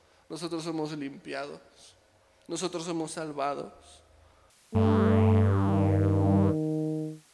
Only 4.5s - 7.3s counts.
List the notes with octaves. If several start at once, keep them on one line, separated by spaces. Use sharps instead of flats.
G2 A3
D#3